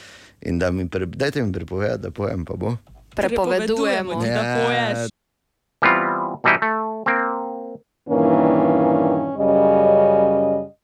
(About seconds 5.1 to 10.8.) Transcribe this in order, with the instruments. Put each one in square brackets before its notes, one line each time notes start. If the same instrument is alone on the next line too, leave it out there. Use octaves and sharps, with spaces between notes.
[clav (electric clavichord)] E3 G3 B3 C4 F4
B2 E3 G3 D#4 E4 D#5
A3
A#3 C4
[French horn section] G2 A#2 D#3 E3 A#3 C#4
F#2 C#3 G3 D#5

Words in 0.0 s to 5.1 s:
In da mi, pre, dajte mi prepovedati, da pojem, pa bo. Prepovedujemo da poješ.